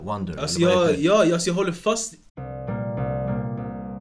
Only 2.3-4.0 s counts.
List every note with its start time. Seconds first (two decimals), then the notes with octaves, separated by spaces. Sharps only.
2.37 C2
2.67 A#2 G3 A#3
2.97 C2
3.27 A#2 G3 A#3
3.57 C2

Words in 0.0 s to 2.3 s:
wonder. Alltså jag, jag, alltså jag håller fast